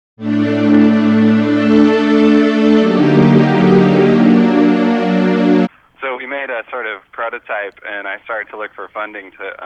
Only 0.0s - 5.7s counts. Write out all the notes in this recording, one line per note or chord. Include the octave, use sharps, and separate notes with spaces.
A2 A3 D4
A3 D4 A4
D3 F#3 A#3 D#4 G4
F#3 A#3 D4